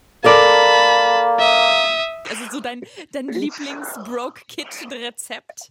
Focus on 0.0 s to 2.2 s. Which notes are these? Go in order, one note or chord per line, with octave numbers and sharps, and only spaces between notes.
A#3 A4 A#4 D5 A5 B5
E5 D#6